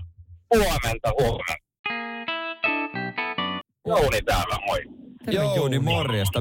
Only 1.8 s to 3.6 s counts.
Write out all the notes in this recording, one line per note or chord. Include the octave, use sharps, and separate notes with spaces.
A#3 G#4
E4
D4 E4 F4 A4 D#5 E5
B1 G4
B3 E4 A4
F#2 B3 D4 F#4 B4 D5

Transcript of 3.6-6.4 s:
Jouni täällä, moi. Jouni, morjesta.